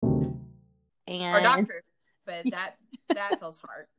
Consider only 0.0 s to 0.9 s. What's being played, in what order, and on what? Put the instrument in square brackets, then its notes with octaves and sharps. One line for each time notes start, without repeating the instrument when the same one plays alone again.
[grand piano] D2 C3 D#3 F#3 A3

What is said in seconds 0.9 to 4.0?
or And doctors, but that that feels hard.